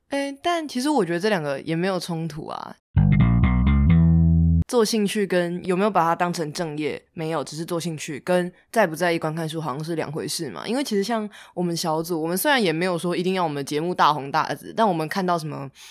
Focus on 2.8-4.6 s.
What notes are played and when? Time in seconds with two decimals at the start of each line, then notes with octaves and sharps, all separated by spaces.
2.96 G1 G2
3.12 B2
3.19 A#1 A#2
3.43 B1 B2
3.66 C#2 C#3
3.89 E2 E3